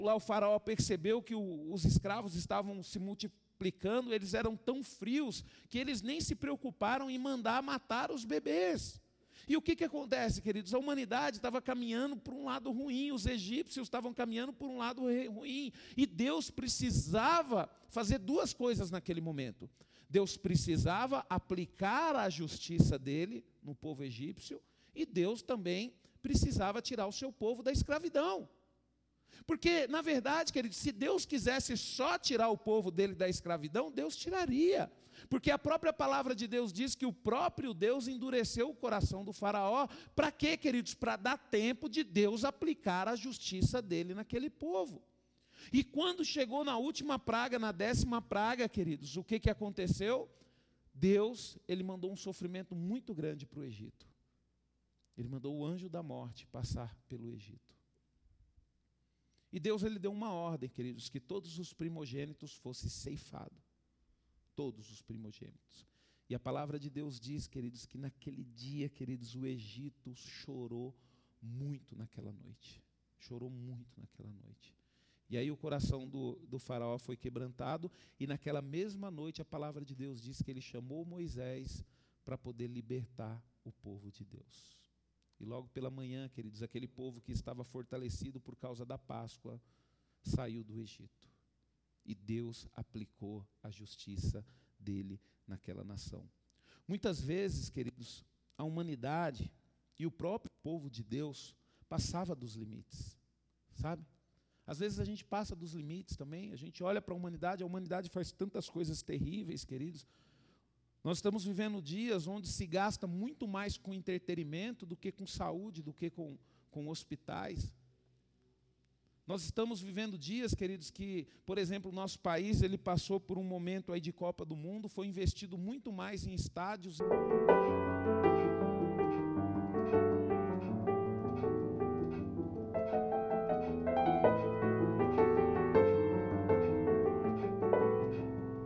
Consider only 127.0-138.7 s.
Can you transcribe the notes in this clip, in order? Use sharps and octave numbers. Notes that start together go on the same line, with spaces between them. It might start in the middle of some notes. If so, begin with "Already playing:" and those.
Already playing: F#3 A3 F#4 G4 A4
D#2 G4 B4
A3 F#4 A4
F#3 G4 B4
F#2
F#2
A3
E3 G4
E3
G3
E3
D#3 G4
D#3
G2
G2
A3 F#4
G2 F#4 A4
G2
G2 G4
F#3
A2
A2 G4
A2
E2 G4
D#3 F#4 A4
E2
E2 G4
E3 G4
G2
E3
A3
A3 C5 E5
A3 D#5 F#5
A3 E5 G5
A3 E5 G5
E2 D#5 F#5
E2
E2 C5 E5
G5
E3 F#5
E5
A2 B4 D#5
A3
A2 F#4
E3
E2 G4
E2 F#4 A4
E2 G4
E2 F#4
G2 A4 C5
D#3
F#3
G2
E2 A4 C5
D#3
A3 F#4 A4
A3 G4
A2 G4
G3 G4
G3 F#4 A4
B4
A2 F#4 A4
C2
C2
C2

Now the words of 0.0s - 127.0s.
lá o faraó percebeu que o, os escravos estavam se multiplicando, eles eram tão frios que eles nem se preocuparam em mandar matar os bebês. E o que, que acontece, queridos? A humanidade estava caminhando por um lado ruim, os egípcios estavam caminhando por um lado ruim, e Deus precisava fazer duas coisas naquele momento. Deus precisava aplicar a justiça dele no povo egípcio, e Deus também precisava tirar o seu povo da escravidão. Porque, na verdade, querido, se Deus quisesse só tirar o povo dele da escravidão, Deus tiraria. Porque a própria palavra de Deus diz que o próprio Deus endureceu o coração do Faraó. Para quê, queridos? Para dar tempo de Deus aplicar a justiça dele naquele povo. E quando chegou na última praga, na décima praga, queridos, o que, que aconteceu? Deus, ele mandou um sofrimento muito grande para o Egito. Ele mandou o anjo da morte passar pelo Egito. E Deus ele deu uma ordem, queridos, que todos os primogênitos fossem ceifados. Todos os primogênitos. E a palavra de Deus diz, queridos, que naquele dia, queridos, o Egito chorou muito naquela noite. Chorou muito naquela noite. E aí o coração do, do faraó foi quebrantado, e naquela mesma noite a palavra de Deus diz que ele chamou Moisés para poder libertar o povo de Deus. E logo pela manhã, queridos, aquele povo que estava fortalecido por causa da Páscoa saiu do Egito. E Deus aplicou a justiça dele naquela nação. Muitas vezes, queridos, a humanidade e o próprio povo de Deus passava dos limites, sabe? Às vezes a gente passa dos limites também, a gente olha para a humanidade, a humanidade faz tantas coisas terríveis, queridos, nós estamos vivendo dias onde se gasta muito mais com entretenimento do que com saúde, do que com, com hospitais. Nós estamos vivendo dias, queridos, que, por exemplo, o nosso país ele passou por um momento aí de Copa do Mundo, foi investido muito mais em estádios,